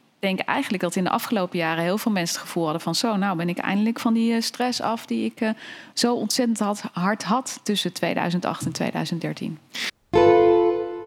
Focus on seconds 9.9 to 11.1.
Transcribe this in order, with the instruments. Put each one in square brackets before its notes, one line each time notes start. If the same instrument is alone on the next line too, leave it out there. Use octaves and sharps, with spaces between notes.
[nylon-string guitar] F4 A4 B4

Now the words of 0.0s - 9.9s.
denk eigenlijk dat in de afgelopen jaren heel veel mensen het gevoel hadden van zo, nou ben ik eindelijk van die eh, stress af die ik eh, zo ontzettend had, hard had tussen 2008 en 2013.